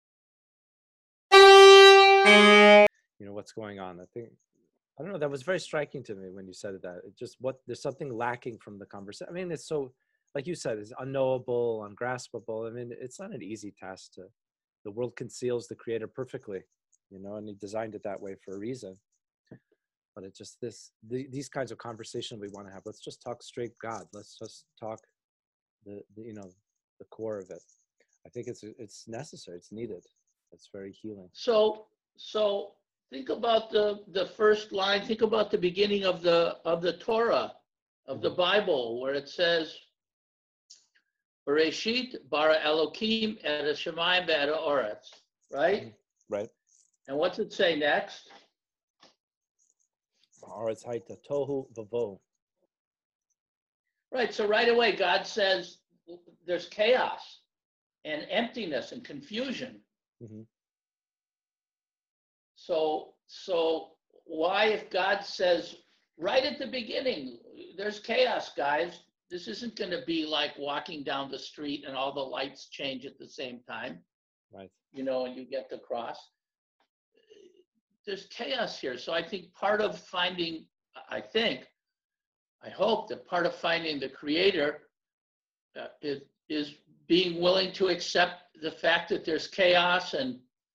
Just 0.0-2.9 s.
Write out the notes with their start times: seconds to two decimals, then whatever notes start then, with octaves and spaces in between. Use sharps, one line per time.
1.32 G4
2.26 G#3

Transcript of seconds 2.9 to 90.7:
you know, what's going on. I think I don't know. That was very striking to me when you said that. It just what there's something lacking from the conversation. I mean, it's so like you said, it's unknowable, ungraspable. I mean, it's not an easy task to. The world conceals the creator perfectly, you know, and he designed it that way for a reason. But it just this the, these kinds of conversation we want to have. Let's just talk straight God. Let's just talk the, the you know the core of it. I think it's it's necessary. It's needed. It's very healing. So, so think about the, the first line, think about the beginning of the, of the Torah, of the Bible, where it says, Bereshit bara Elohim et Shemayim ve'et ha'oretz, right? Right. And what's it say next? Haita tohu vavo. Right, so right away, God says there's chaos and emptiness and confusion. Mhm. So, so why, if God says right at the beginning, there's chaos, guys. This isn't going to be like walking down the street and all the lights change at the same time, Right. you know, and you get the cross. There's chaos here. So I think part of finding, I think, I hope that part of finding the creator uh, is, is being willing to accept the fact that there's chaos and